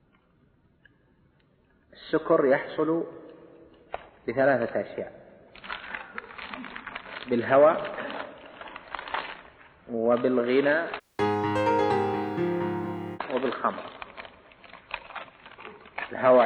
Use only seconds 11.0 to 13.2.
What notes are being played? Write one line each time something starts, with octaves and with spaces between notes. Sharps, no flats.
G#2 G#4
G#2
C5
G#2 A#4
G#4
G#2 G4
G#2
F3
G#2
F3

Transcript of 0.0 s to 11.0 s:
السكر يحصل بثلاثة أشياء. بالهوى وبالغنى